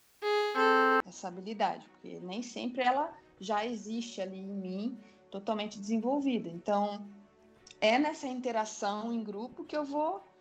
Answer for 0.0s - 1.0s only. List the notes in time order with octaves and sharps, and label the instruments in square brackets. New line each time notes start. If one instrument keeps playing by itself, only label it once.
[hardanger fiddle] G#4
[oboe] C4 [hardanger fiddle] A4